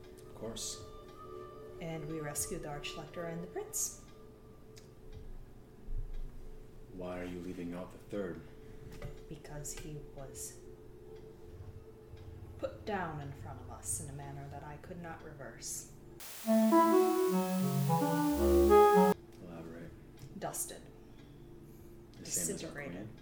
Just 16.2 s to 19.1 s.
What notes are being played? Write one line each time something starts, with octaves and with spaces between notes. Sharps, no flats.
A3
E4
F#4
F#3
C#3
E3
D4
C#2
G#4
F#3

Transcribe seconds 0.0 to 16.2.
Of course. and we rescued the Archlector and the prince. Why are you leaving out the third? because he was put down in front of us in a manner that I could not reverse.